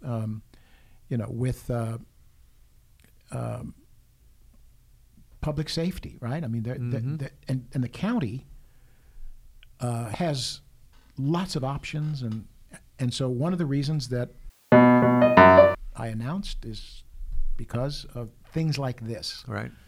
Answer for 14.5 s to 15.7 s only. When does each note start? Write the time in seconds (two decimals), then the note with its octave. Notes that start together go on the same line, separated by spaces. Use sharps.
14.72 B2
15.02 B2
15.22 D#5
15.37 F#2
15.57 D5